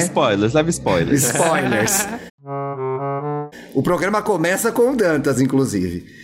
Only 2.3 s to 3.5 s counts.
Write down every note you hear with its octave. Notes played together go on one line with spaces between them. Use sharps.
C#3
C3
C#3
D3